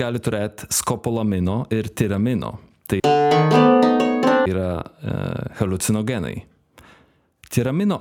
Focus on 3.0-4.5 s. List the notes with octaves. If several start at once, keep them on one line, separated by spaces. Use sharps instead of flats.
D3
D#3 B5 C#6
A3 B3 C5 D5
D#4
C#5
C4 D4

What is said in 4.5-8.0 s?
yra e, halucinogenai. Tiramino